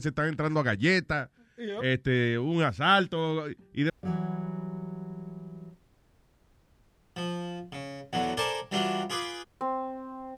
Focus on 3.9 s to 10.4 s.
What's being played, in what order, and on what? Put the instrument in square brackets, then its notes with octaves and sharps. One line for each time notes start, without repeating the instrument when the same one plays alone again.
[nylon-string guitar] E3 F#3 G3
[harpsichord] F3
C#3
E2 D3 F#3
A4 A#4 C5 D5 G#5 A5
E3 F#3 G3 D4 F4
F4 G#4 B4 D6
[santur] C4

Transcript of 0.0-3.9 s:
se están entrando a galletas, Yep. este, un asalto. Y de